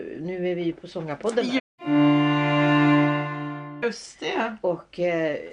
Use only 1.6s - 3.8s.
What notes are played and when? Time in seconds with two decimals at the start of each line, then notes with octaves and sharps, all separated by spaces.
1.84 D3 D4 F4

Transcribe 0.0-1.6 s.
nu är vi ju på Sångarpodden här.